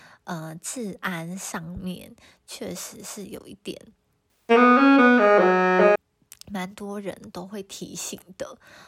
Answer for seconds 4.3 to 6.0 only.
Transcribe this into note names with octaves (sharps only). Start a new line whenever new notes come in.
A#3
B3
C#4
B3
G#3
F#3
G#3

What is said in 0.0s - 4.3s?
呃，治安上面确实是有一点，